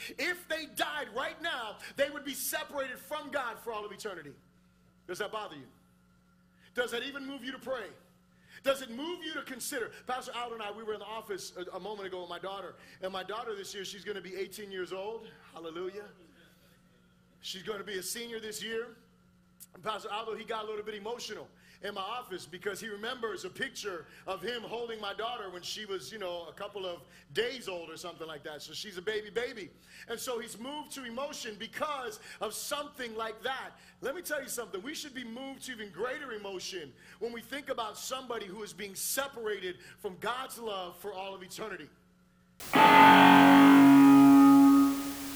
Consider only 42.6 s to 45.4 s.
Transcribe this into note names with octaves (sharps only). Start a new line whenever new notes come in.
C#4 G#4 G#5 A5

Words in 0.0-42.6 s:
If they died right now, they would be separated from God for all of eternity. Does that bother you? Does that even move you to pray? Does it move you to consider? Pastor Aldo and I, we were in the office a, a moment ago with my daughter. And my daughter this year, she's going to be 18 years old. Hallelujah. She's going to be a senior this year. And Pastor Aldo, he got a little bit emotional in my office because he remembers a picture of him holding my daughter when she was, you know, a couple of days old or something like that. So she's a baby baby. And so he's moved to emotion because of something like that. Let me tell you something. We should be moved to even greater emotion when we think about somebody who is being separated from God's love for all of eternity.